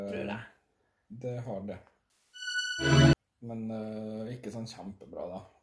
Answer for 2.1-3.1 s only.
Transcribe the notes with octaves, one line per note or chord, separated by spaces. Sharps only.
F#6
D#2 C#3 E4 F#6